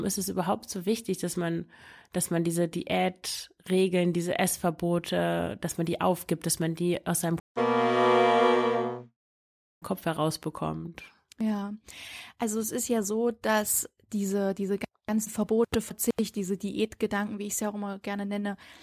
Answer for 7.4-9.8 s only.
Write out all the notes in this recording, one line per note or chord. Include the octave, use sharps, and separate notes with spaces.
B2 A#3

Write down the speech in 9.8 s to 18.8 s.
Kopf herausbekommt? Ja, also es ist ja so, dass diese, diese ganzen Verbote, Verzicht, diese Diätgedanken, wie ich es ja auch immer gerne nenne,